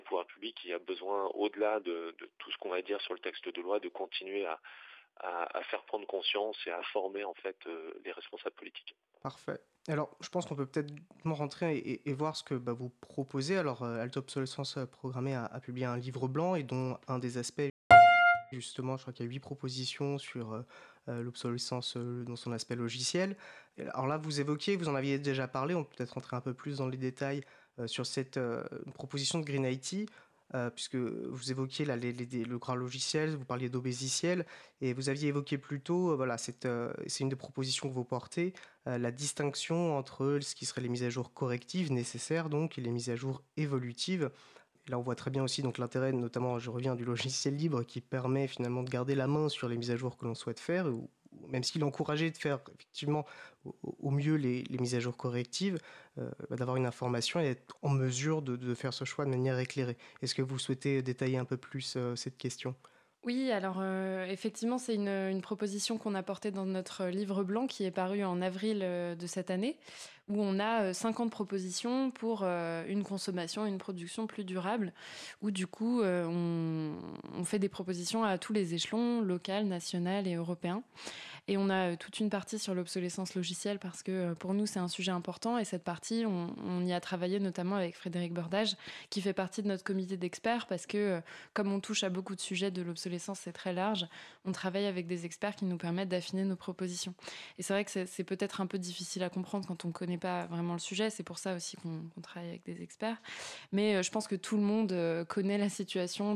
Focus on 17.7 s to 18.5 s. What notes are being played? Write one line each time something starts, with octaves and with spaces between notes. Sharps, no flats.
F5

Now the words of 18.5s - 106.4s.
justement, je crois qu'il y a huit propositions sur euh, l'obsolescence euh, dans son aspect logiciel. Alors là, vous évoquiez, vous en aviez déjà parlé, on peut peut-être rentrer un peu plus dans les détails euh, sur cette proposition de Green IT. Puisque vous évoquiez le grand logiciel, vous parliez d'obésiciel, et vous aviez évoqué plus tôt, voilà, c'est une des propositions que vous portez, la distinction entre ce qui serait les mises à jour correctives nécessaires donc et les mises à jour évolutives. Là, on voit très bien aussi l'intérêt, notamment, je reviens du logiciel libre qui permet finalement de garder la main sur les mises à jour que l'on souhaite faire, même s'il encouragé de faire effectivement au, mieux les, mises à jour correctives, euh, d'avoir une information et être en mesure de, faire ce choix de manière éclairée. Est-ce que vous souhaitez détailler un peu plus euh, cette question? Oui, alors euh, effectivement, c'est une, proposition qu'on a portée dans notre livre blanc qui est paru en avril de cette année, où on a 50 euh, propositions pour euh, une consommation, une production plus durable, où du coup euh, on, fait des propositions à tous les échelons, local, national et européen. Et on a toute une partie sur l'obsolescence logicielle parce que pour nous c'est un sujet important et cette partie on, y a travaillé notamment avec Frédéric Bordage qui fait partie de notre comité d'experts parce que comme on touche à beaucoup de sujets de l'obsolescence c'est très large, on travaille avec des experts qui nous permettent d'affiner nos propositions. Et c'est vrai que c'est peut-être un peu difficile à comprendre quand on connaît pas vraiment le sujet. C'est pour ça aussi qu'on travaille avec des experts. Mais euh, je pense que tout le monde euh, connaît la situation